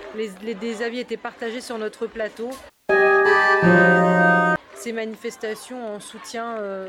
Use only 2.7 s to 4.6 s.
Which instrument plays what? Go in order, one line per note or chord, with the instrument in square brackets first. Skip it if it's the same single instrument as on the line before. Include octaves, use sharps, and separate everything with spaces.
[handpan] G4 D#5 [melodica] G#5
[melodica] G4 A5 B5 [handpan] G#4
[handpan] F3 F#3 F4 [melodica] D#4